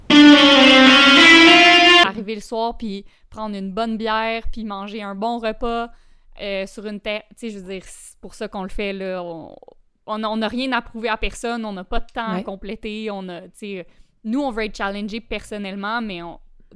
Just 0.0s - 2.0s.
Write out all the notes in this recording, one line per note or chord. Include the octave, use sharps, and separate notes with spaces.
D4
C#4
C4
C#4
E4
F4